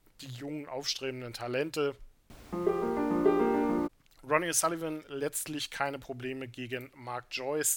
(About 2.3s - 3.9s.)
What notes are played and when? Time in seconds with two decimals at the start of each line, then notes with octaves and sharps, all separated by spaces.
2.52 F3
2.67 G4
2.82 A#3
2.97 D4
3.10 F3
3.26 G4
3.39 A#3
3.54 D4
3.69 F3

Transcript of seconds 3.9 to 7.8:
Ronnie Sullivan letztlich keine Probleme gegen Mark Joyce.